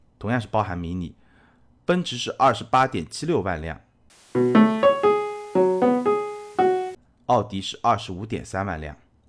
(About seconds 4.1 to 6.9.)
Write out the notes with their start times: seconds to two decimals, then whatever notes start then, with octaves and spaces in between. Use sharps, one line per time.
4.35 B2
4.55 A3
4.83 C#5
5.03 G#4
5.55 F#3
5.82 B3
6.06 G#4
6.59 F#4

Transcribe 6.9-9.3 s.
奥迪是二十五点三万辆。